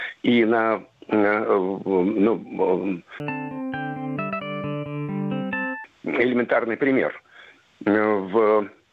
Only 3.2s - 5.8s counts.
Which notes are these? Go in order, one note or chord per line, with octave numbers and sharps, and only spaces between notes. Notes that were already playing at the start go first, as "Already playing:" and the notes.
Already playing: D3
C4 A5
C4
D3 G5
C4
G3 E5
E5
D3 D5
D3
D3
G3
C4
C4 A5